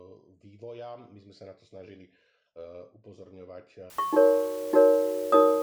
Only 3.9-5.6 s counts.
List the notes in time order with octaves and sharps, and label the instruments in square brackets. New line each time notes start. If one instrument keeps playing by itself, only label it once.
[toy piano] C#6
D#4 F#4 A#4 C#5
D#4 F#4 A#4 C#5
D#4 F#4 A#4 C#5 D#6